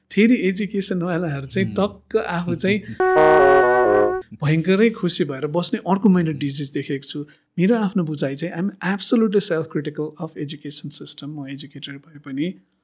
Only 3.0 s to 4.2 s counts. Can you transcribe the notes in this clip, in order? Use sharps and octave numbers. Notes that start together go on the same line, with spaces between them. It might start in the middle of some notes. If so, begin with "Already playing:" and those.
Already playing: F#4
D#3
C#3
B2
G#2